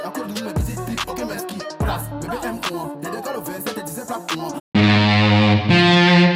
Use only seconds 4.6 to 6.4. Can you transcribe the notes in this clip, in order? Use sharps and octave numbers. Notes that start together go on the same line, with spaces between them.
G#2
F3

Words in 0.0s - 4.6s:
À cause de mes petites clips, ok, mais ski. Place, bébé M1. Y'a des gars au 27 et 17 plaques pour moi.